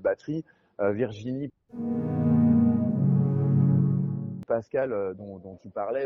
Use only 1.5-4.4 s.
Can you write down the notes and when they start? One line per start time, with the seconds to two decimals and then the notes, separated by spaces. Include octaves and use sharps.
1.73 G2 B2 D#3 G#3 A#3 B3
2.91 G#1 A2 C#3 F#3